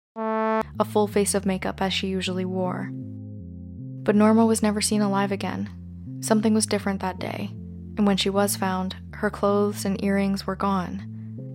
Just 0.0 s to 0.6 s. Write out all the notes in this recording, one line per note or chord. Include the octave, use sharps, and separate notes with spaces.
A3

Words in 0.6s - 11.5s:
a full face of makeup as she usually wore. But Norma was never seen alive again. Something was different that day, and when she was found, her clothes and earrings were gone.